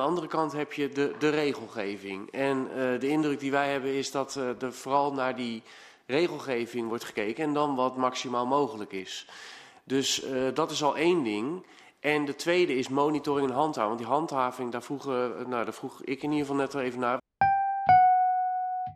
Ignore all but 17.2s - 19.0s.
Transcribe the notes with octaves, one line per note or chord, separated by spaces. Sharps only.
G5
F#5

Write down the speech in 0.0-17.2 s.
de andere kant heb je de, de regelgeving. En de indruk die wij hebben is dat er vooral naar die regelgeving wordt gekeken. En dan wat maximaal mogelijk is. Dus dat is al één ding. En de tweede is monitoring en handhaving. Want die handhaving, daar, vroegen, nou, daar vroeg ik in ieder geval net al even naar.